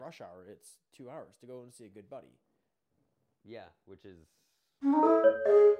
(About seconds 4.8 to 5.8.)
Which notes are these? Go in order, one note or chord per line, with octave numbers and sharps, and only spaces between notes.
C#4
D#4
E4 A4
C#5
G#4 D#5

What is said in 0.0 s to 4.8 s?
Yeah. rush hour, it's two hours to go and see a good buddy. Yeah, which is,